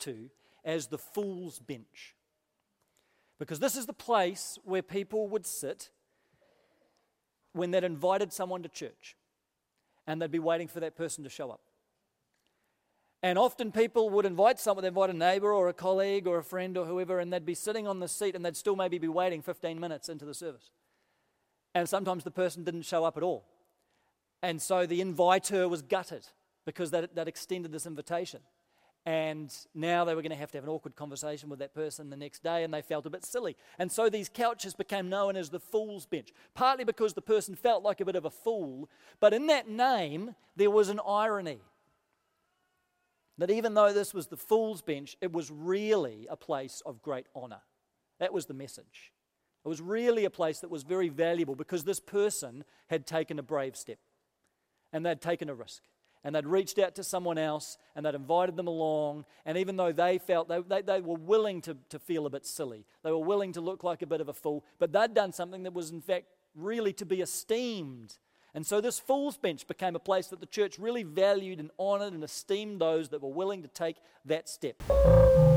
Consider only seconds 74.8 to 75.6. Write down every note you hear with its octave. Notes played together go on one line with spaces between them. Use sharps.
A#1 C#5
A2 E3 C5
C#2
C3 D#3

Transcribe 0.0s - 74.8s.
to as the fool's bench. Because this is the place where people would sit when they'd invited someone to church and they'd be waiting for that person to show up. And often people would invite someone, they'd invite a neighbor or a colleague or a friend or whoever, and they'd be sitting on the seat and they'd still maybe be waiting 15 minutes into the service. And sometimes the person didn't show up at all. And so the inviter was gutted because they'd, they'd extended this invitation. And now they were going to have to have an awkward conversation with that person the next day, and they felt a bit silly. And so these couches became known as the fool's bench, partly because the person felt like a bit of a fool, but in that name, there was an irony. That even though this was the fool's bench, it was really a place of great honor. That was the message. It was really a place that was very valuable because this person had taken a brave step and they'd taken a risk and they'd reached out to someone else and they'd invited them along. And even though they felt they, they, they, were willing to, to feel a bit silly, they were willing to look like a bit of a fool, but they'd done something that was, in fact, really to be esteemed. And so this fool's bench became a place that the church really valued and honored and esteemed those that were willing to take that step.